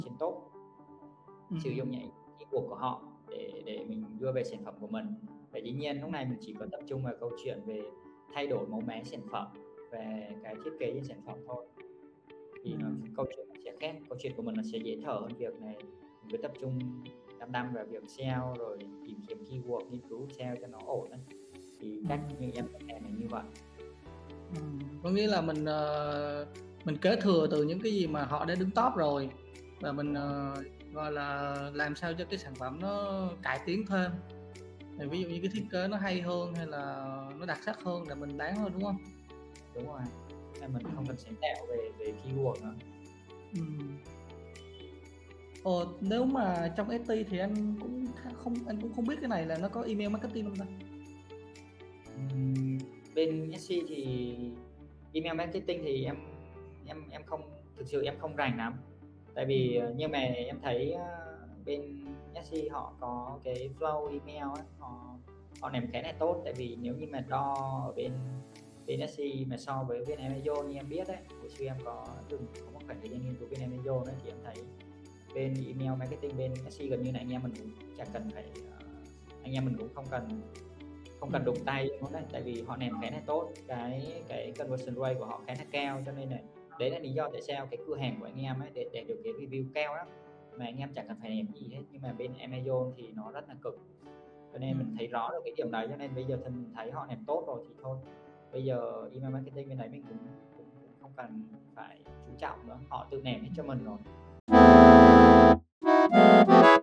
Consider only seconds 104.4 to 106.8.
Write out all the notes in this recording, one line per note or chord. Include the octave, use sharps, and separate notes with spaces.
E2 A3 B3 C4 E4
D#4 E4 F#4
F#3 G#3 A3 B3 F5
F3 A3 B3 C4 F#4 G4
E4 G#4 B4 C#5 E5